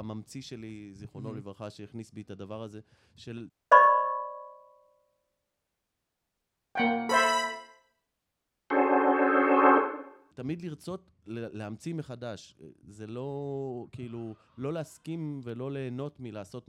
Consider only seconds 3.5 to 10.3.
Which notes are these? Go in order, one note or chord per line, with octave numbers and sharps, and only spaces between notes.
C5 D5 D#5 B5 C#6
A#3 F#5 G5
A4 C5 E5 B5
C#4 D4 F#4 G#4 A4 C5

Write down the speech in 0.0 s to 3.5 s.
הממציא שלי, זיכרונו mm-hmm. לברכה, שהכניס בי את הדבר הזה, של